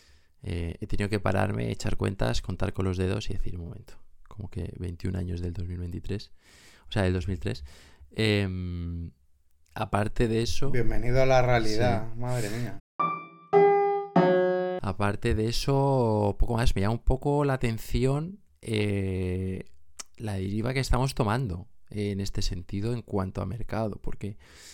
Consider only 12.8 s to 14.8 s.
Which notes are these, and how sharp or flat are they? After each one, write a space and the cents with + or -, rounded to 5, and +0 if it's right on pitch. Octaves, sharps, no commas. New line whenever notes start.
D6 -5
G4 +45
F#3 -25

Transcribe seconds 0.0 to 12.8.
Eh, he tenido que pararme, echar cuentas, contar con los dedos y decir, un momento, como que 21 años del 2023, o sea, del 2003. Em, aparte de eso... Bienvenido a la realidad, madre mía.